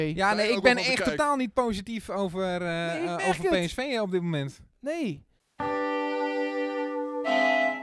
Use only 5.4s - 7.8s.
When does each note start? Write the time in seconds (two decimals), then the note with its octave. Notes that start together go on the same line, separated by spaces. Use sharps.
5.60 D4 G4 B4
7.25 G#3 C4 E5 F5